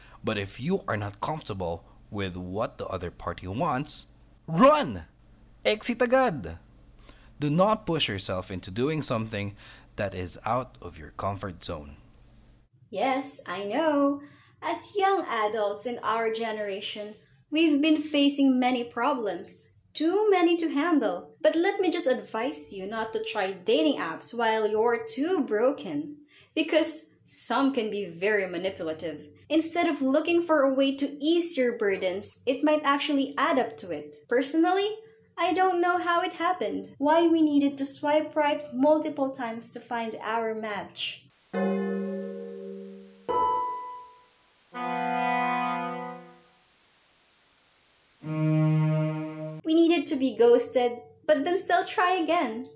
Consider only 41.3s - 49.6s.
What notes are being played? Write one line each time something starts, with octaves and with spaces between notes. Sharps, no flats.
G3 G4 A#4 C#5
A4 B4 B5
F3 B3
D#3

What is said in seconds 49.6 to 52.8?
We needed to be ghosted but then still try again.